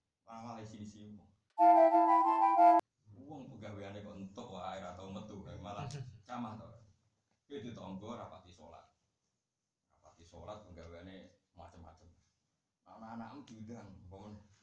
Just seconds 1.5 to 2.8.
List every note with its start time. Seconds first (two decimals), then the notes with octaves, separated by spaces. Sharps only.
1.58 E4 F5 A5
1.74 E5 G5
1.90 E4 F5 A5
2.07 G5 B5
2.23 E4 A5 C6
2.39 G5 B5
2.56 E4 F5 A5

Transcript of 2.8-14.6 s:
uang pegawaiannya kok entuk wae atau metu malah camah to. Kowe ditonggo rapati sholat. Rapati sholat pegawaiannya macam-macam anak-anak diundang bangun